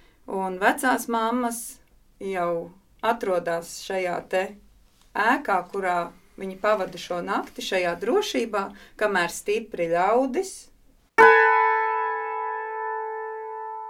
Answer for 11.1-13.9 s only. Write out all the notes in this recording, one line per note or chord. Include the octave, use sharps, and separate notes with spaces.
A4 B4 G#5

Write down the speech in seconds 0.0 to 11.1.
un vecās mammas jau atrodas šajā ēkā, kurā viņi pavada šo nakti, šajā drošībā, kamēr stipri ļaudis,